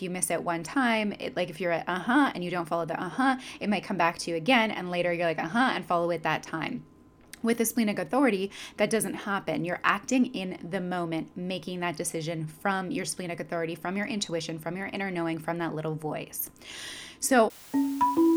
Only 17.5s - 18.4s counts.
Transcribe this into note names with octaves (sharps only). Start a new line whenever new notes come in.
C#4
B5
E4